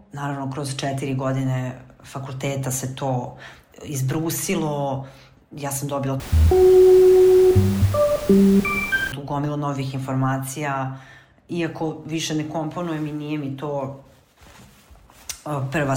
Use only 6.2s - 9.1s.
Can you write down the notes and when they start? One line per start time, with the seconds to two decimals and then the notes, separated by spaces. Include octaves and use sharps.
6.32 D#2
6.51 F#4
7.55 G2
7.94 D5
8.29 G3
8.65 D6
8.92 G6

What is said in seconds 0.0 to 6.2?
naravno, kroz četiri godine fakulteta se to izbrusilo, ja sam dobila